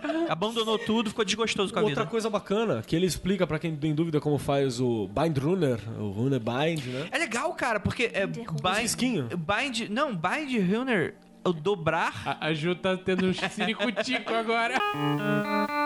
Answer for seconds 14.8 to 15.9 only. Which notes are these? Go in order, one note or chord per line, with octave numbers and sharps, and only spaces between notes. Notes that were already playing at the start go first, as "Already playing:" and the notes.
Already playing: G#4
D3
G#3
D4
D4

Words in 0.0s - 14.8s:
Abandonou tudo, ficou desgostoso com a Outra vida. coisa bacana, que ele explica pra quem tem dúvida como faz o Bind Runner, o Runner Bind, né? É legal, cara, porque é. Bind, risquinho. bind, não, bind runner, o dobrar. A, a Ju tá tendo um ciricutico agora.